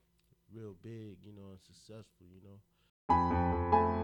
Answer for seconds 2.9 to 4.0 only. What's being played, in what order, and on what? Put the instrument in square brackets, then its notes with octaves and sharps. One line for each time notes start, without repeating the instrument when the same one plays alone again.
[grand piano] F2 G#5 B5
F2
F2
A3 G#5 B5